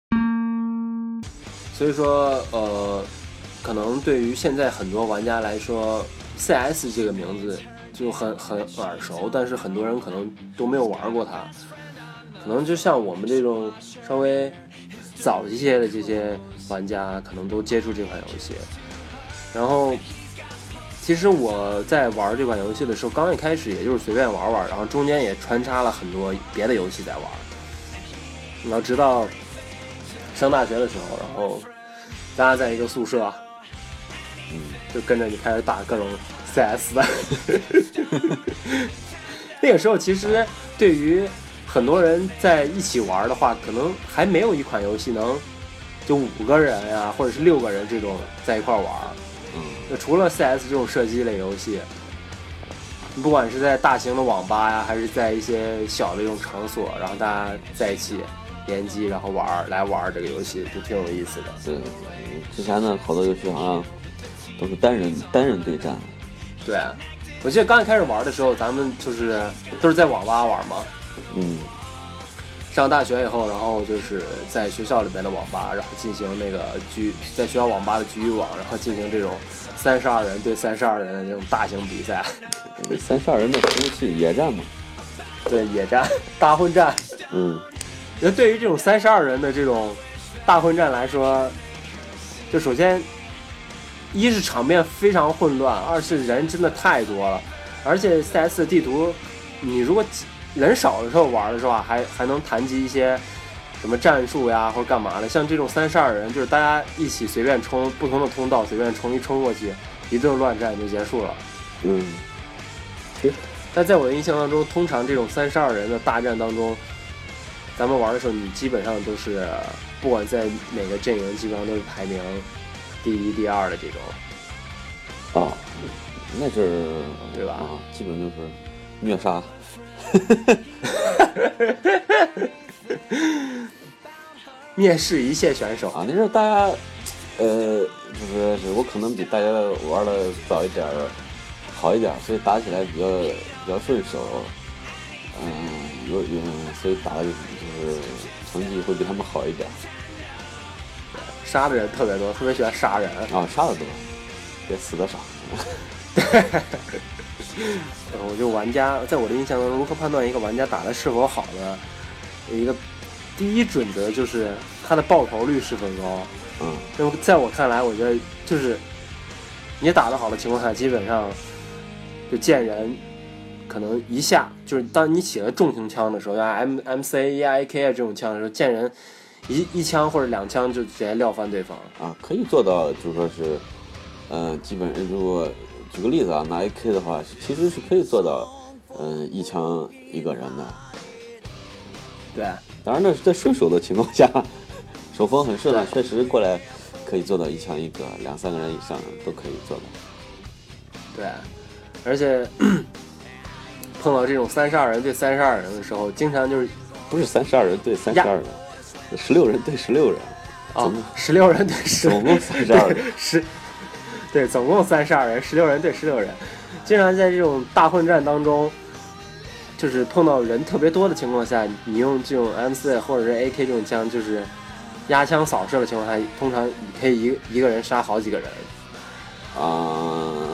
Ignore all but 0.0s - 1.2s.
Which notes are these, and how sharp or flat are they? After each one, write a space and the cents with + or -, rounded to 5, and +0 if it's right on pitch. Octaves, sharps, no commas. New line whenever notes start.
A#3 -30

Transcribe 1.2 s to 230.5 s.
所以说呃，可能对于现在很多玩家来说，CS 这个名字 就很很耳熟，但是很多人可能都没有玩过它。可能就像我们这种稍微早一些的这些玩家，可能都接触这款游戏。然后，其实我在玩这款游戏的时候，刚一开始也就是随便玩玩，然后中间也穿插了很多别的游戏在玩。然后直到上大学的时候，然后大家在一个宿舍，嗯，就跟着你开始打各种 CS 的。那个时候其实对于很多人在一起玩的话，可能还没有一款游戏能就五个人呀、或者是六个人这种在一块玩。除了 CS 这种射击类游戏，不管是在大型的网吧呀，还是在一些小的这种场所，然后大家在一起联机然后玩儿来玩儿这个游戏，就挺有意思的。对之前呢好多游戏好像都是单人单人对战，对，我记得刚一开始玩的时候，咱们就是都是在网吧玩嘛。嗯，上大学以后，然后就是在学校里面的网吧，然后进行那个局，在学校网吧的局域网，然后进行这种三十二人对三十二人的这种大型比赛，三十二人的服务器野战嘛，对野战、大混战。嗯，那对于这种三十二人的这种大混战来说，就首先一是场面非常混乱，二是人真的太多了，而且 CS 的地图，你如果人少的时候玩的时候啊，还还能谈及一些什么战术呀或者干嘛的。像这种三十二人，就是大家一起随便冲不同的通道，随便冲一冲过去，一顿乱战就结束了。嗯，但在我的印象当中，通常这种三十二人的大战当中，咱们玩的时候，你基本上都是不管在哪个阵营，基本上都是排名第一、第二的这种。啊，那阵儿对吧啊，基本就是虐杀。蔑视一线选手，啊，那时候大家，呃，就是是我可能比大家玩的早一点儿，好一点儿，所以打起来比较比较顺手，嗯，有有，所以打的就是成绩会比他们好一点儿杀的人特别多，特别喜欢杀人。啊，杀的多，也死的少。对我就玩家，在我的印象当中，如何判断一个玩家打的是否好呢？一个第一准则就是它的爆头率是否高。嗯，那么在我看来，我觉得就是你打得好的情况下，基本上就见人 可能一下就是当你起了重型枪的时候，像 M M C E I K 啊这种枪的时候，见人 一一枪或者两枪就直接撂翻对方。啊，可以做到，就是说是，呃，基本如果 举个例子啊，拿 AK 的话，其实是可以做到，嗯、一枪一个人的。对，当然，那是在顺手的情况下，手风很顺的，确实过来可以做到一枪一个，两三个人以上都可以做到。对，而且碰到这种三十二人对三十二人的时候，经常就是不是三十二人对三十二人，十六人对十六人，啊总共，十六人对十，总共32人对十，对，总共三十二人，十六人对十六人，经常在这种大混战当中，就是碰到人特别多的情况下，你用这种 M 四或者是 AK 这种枪，就是 压枪扫射的情况下，通常你可以一个一个人杀好几个人。啊、